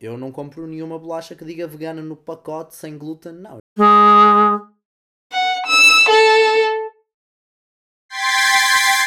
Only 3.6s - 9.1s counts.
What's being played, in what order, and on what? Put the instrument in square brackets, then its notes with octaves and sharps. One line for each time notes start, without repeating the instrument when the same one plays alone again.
[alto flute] G#3
[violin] F#5
E6
A4
[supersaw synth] G5 C6 G#6 A6 B6 C7